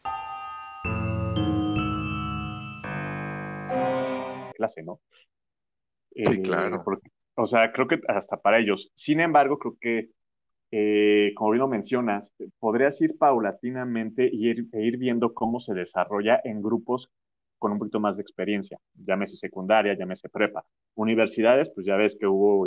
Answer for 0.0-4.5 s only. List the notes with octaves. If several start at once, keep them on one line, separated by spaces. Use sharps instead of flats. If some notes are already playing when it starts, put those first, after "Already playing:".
G5 A5 D#6
F2 A2 E7
G#2 D#3 G7
D2 C3 G#3 E6 E7
G1
C3 G3 G#3 C5 F#5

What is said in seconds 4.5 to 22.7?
clase, ¿no? Sí, Eh, claro. porque, o sea, creo que hasta para ellos. Sin embargo, creo que eh, como bien lo mencionas, podrías ir paulatinamente y ir, e ir viendo cómo se desarrolla en grupos con un poquito más de experiencia, llámese secundaria, llámese prepa. Universidades, pues ya ves que hubo